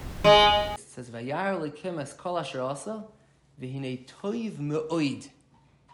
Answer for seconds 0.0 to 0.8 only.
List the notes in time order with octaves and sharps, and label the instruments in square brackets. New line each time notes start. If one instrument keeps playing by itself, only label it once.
[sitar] G#3